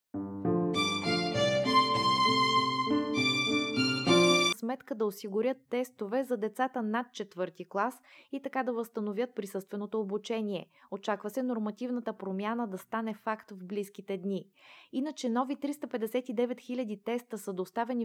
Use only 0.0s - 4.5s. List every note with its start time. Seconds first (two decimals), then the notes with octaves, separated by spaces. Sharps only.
0.14 G2
0.45 D3 F3 A3
0.74 G2 D6
1.04 D3 F3 A3 F5
1.35 C2 D5
1.65 C3 A3 C6
1.95 C2 C6
2.25 C3 A3
2.56 C3
2.86 A3 D4
3.16 C3 D6
3.46 A3 D4
3.77 C3 F6
4.06 F3 C4 F4 D5 D6